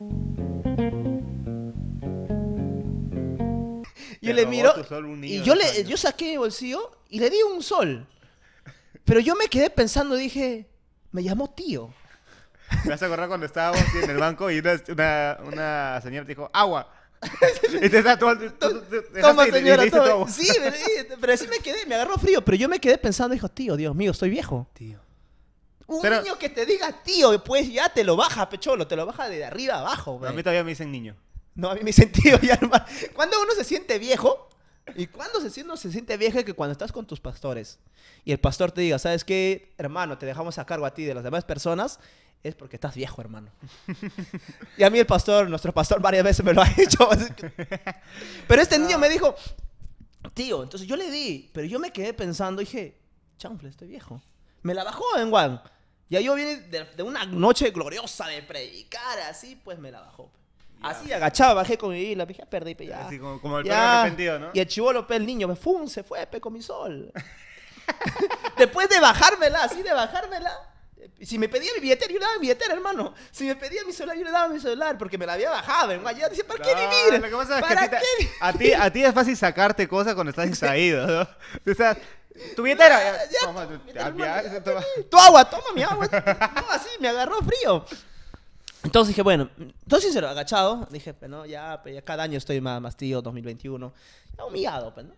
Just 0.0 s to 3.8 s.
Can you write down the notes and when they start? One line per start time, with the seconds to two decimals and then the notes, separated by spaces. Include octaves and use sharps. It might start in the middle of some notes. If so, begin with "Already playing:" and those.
Already playing: G#3
0.10 F#1
0.38 F2 C#3
0.65 C2 C4
0.78 A#3
0.92 A#2 A#3
1.05 C4
1.20 C2
1.47 A#2
1.75 F#1
2.02 F#2 C#3
2.29 F#1 G#3
2.57 F#2 C#3
2.85 F#1
3.12 F2 C3
3.39 F#1 A#3